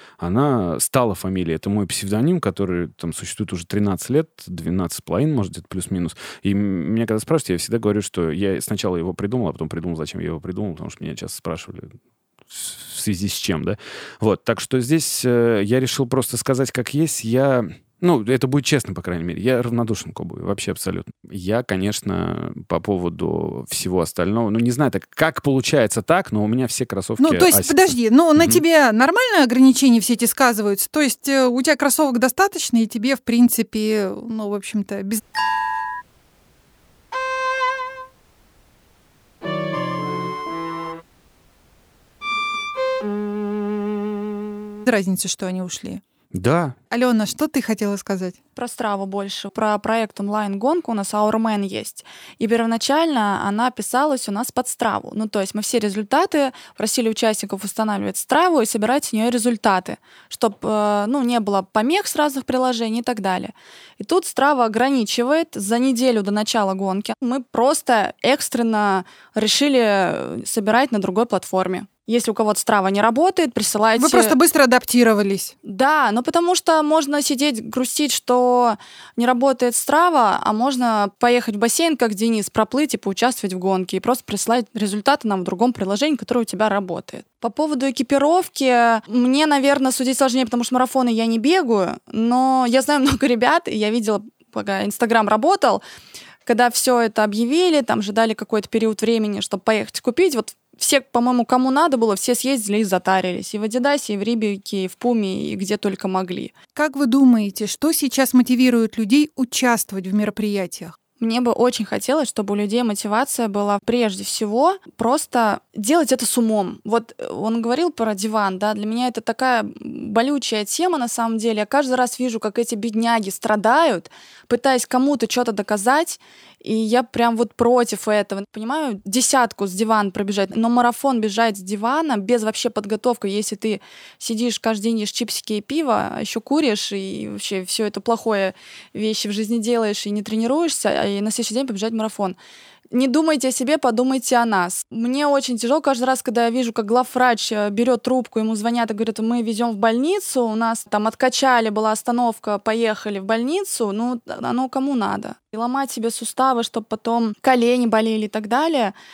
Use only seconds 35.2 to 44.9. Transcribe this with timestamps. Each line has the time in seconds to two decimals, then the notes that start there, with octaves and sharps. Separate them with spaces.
35.35 A5 B5 G#6 A#6
37.13 C5
39.43 D#3 F#3 E4 C#5 D5
39.73 C3 F3 D#4 C6
40.02 D3 F#4
40.47 E3 E4
42.24 D6
42.76 C5
43.08 G#3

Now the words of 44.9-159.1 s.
разницы, что они ушли? Да. Алена, что ты хотела сказать? Про Страву больше. Про проект онлайн-гонку у нас Our есть. И первоначально она писалась у нас под Страву. Ну, то есть мы все результаты просили участников устанавливать Страву и собирать с нее результаты, чтобы э, ну, не было помех с разных приложений и так далее. И тут Страва ограничивает за неделю до начала гонки. Мы просто экстренно решили собирать на другой платформе. Если у кого-то страва не работает, присылайте... Вы просто быстро адаптировались. Да, но потому что можно сидеть, грустить, что не работает страва, а можно поехать в бассейн, как Денис, проплыть и поучаствовать в гонке, и просто присылать результаты нам в другом приложении, которое у тебя работает. По поводу экипировки, мне, наверное, судить сложнее, потому что марафоны я не бегаю, но я знаю много ребят, и я видела, пока Инстаграм работал, когда все это объявили, там же дали какой-то период времени, чтобы поехать купить, вот все, по-моему, кому надо было, все съездили и затарились. И в Адидасе, и в Рибике, и в Пуме, и где только могли. Как вы думаете, что сейчас мотивирует людей участвовать в мероприятиях? Мне бы очень хотелось, чтобы у людей мотивация была прежде всего просто делать это с умом. Вот он говорил про диван, да, для меня это такая болючая тема на самом деле. Я каждый раз вижу, как эти бедняги страдают, пытаясь кому-то что-то доказать, и я прям вот против этого. Понимаю, десятку с дивана пробежать, но марафон бежать с дивана без вообще подготовки, если ты сидишь каждый день ешь чипсики и пиво, а еще куришь, и вообще все это плохое вещи в жизни делаешь, и не тренируешься, а и на следующий день побежать марафон не думайте о себе, подумайте о нас. Мне очень тяжело каждый раз, когда я вижу, как главврач э, берет трубку, ему звонят и говорят, мы везем в больницу, у нас там откачали, была остановка, поехали в больницу, ну, оно кому надо. И ломать себе суставы, чтобы потом колени болели и так далее.